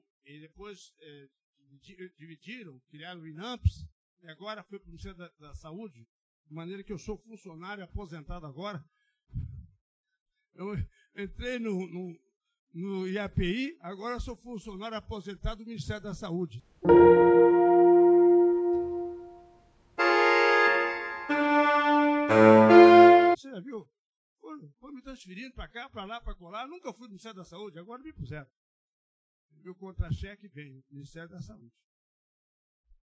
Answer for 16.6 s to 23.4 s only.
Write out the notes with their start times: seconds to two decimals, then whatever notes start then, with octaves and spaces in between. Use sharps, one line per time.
16.85 F3 F4 A#4
19.99 F4 G#4 A#4 C#5 F5 A5
21.29 D4
22.28 A2
22.69 F4